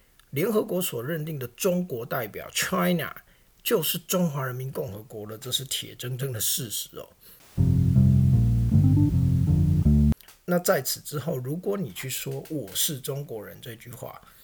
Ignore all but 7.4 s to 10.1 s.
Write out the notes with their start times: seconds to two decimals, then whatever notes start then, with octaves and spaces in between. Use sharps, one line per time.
7.57 G1 F2 C3
7.96 G1 F2 C3 G3
8.33 A#1 A#2
8.71 A1 G2 D3 A3
8.84 C4
8.97 D4
9.09 G1 F2 C3
9.47 G1 F2 D3
9.85 D2 D3 A3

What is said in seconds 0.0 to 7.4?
联合国所认定的中国代表 China 就是中华人民共和国了，这是铁铮铮的事实哦。